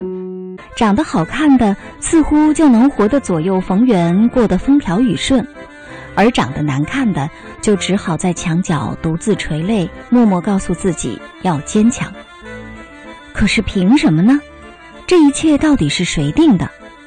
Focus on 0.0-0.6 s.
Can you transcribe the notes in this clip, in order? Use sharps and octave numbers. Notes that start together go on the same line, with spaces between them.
F#3